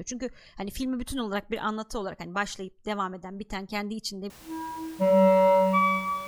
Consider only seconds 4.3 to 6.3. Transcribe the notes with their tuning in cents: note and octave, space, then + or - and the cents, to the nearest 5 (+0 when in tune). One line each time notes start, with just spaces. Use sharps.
E4 -40
F#3 +40
D6 -45